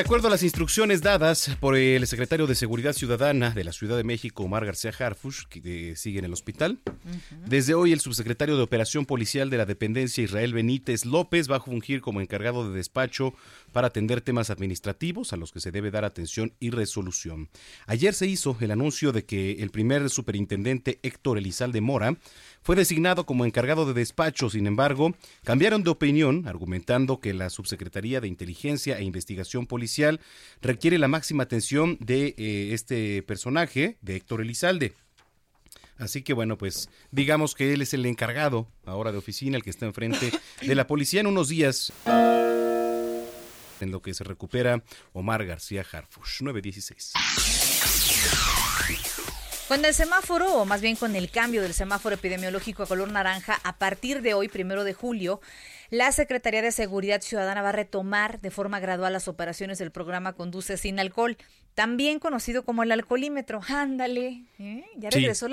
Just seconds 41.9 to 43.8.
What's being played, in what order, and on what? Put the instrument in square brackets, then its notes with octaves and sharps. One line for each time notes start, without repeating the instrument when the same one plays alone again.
[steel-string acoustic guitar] A#3 F4 D#5 E5